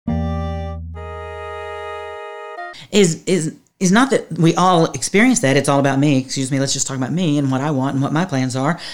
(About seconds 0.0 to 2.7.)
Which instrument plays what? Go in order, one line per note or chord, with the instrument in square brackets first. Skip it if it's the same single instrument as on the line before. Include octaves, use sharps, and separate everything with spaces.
[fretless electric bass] E2 E3 A#3 [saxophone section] G4 D5
[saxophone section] G#4 A#4 D#5
F4 D#5 F5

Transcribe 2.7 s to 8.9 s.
is is is not that we all experience that. It's all about me. Excuse me. Let's just talk about me and what I want and what my plans are.